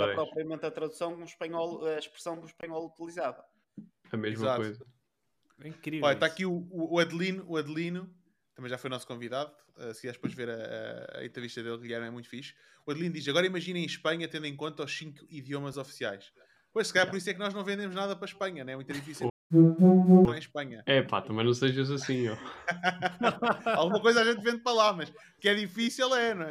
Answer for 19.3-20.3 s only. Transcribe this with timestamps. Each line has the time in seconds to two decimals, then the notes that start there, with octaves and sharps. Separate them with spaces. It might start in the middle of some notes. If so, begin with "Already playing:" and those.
19.51 E3
19.79 F#3
20.06 F#3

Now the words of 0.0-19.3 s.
era propriamente a tradução que o espanhol, a expressão que o espanhol utilizava. A mesma Exato. coisa. É incrível. Olha, está aqui o, o, o Adelino, o Adelino, também já foi nosso convidado. uh, se queres depois ver a, a- a entrevista dele, Guilherme, é muito fixe. O Adelino diz: Agora imaginem Espanha tendo em conta os cinco idiomas oficiais. Pois, se calhar por isso é que nós não vendemos nada para a Espanha, né? é muito difícil Pô.